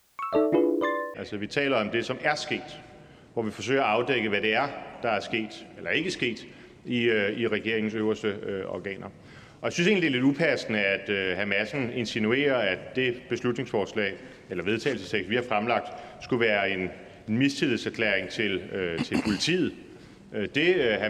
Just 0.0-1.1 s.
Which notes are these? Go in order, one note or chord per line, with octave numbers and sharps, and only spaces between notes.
C#6 E6
D#4 A4 D5 E5
D4 E4 F4 G#4 B4
B4 D5 C6 A6